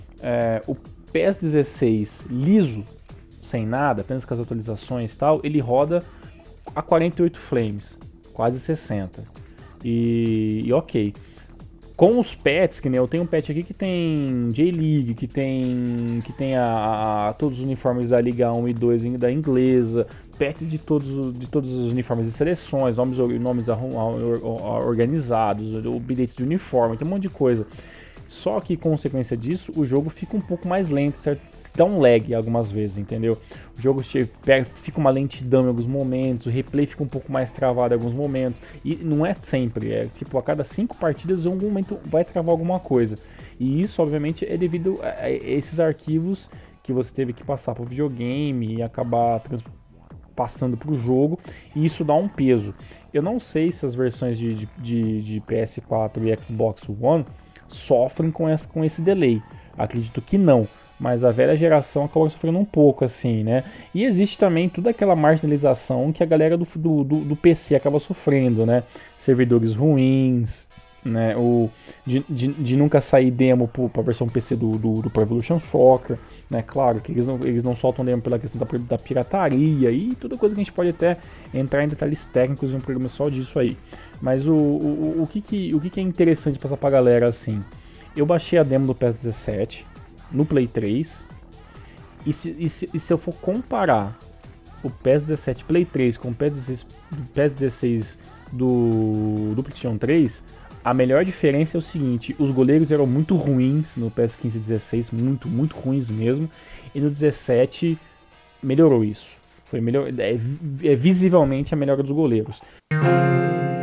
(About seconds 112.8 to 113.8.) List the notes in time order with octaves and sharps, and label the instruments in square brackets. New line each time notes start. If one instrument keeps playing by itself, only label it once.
[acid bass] D#3
[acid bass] C#3 [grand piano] F3 C4 F4
[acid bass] C3
C#3
D#3
C#3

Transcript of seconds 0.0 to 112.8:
é, o PS 16 liso, sem nada, apenas com as atualizações e tal, ele roda a 48 frames, quase 60. E, e ok com os pets, que nem eu tenho um pet aqui que tem J-League, que tem que tem a, a, todos os uniformes da Liga 1 e 2 da inglesa, pet de todos, de todos os uniformes de seleções, nomes, nomes organizados, bilhetes de uniforme, tem um monte de coisa. Só que, consequência disso, o jogo fica um pouco mais lento, certo? Dá um lag algumas vezes, entendeu? O jogo fica uma lentidão em alguns momentos, o replay fica um pouco mais travado em alguns momentos. E não é sempre, é tipo a cada cinco partidas, em algum momento vai travar alguma coisa. E isso, obviamente, é devido a esses arquivos que você teve que passar para o videogame e acabar passando para o jogo, e isso dá um peso. Eu não sei se as versões de, de, de, de PS4 e Xbox One sofrem com, essa, com esse delay. Acredito que não, mas a velha geração acaba sofrendo um pouco assim, né? E existe também toda aquela marginalização que a galera do, do, do PC acaba sofrendo, né? Servidores ruins, né? O, de, de, de nunca sair demo para a versão PC do, do, do Pro Evolution Soccer, né? Claro que eles não, eles não soltam demo pela questão da, da pirataria e toda coisa que a gente pode até entrar em detalhes técnicos em um programa só disso aí. Mas o, o, o, que, que, o que, que é interessante passar pra galera assim? Eu baixei a demo do PS17 no Play 3 e se, e se, e se eu for comparar o PS17 Play 3 com o PS16, PS16 do, do PlayStation 3, a melhor diferença é o seguinte: os goleiros eram muito ruins no PS15 e 16, muito, muito ruins mesmo, e no 17 melhorou isso. Foi melhor, é, é visivelmente a melhora dos goleiros.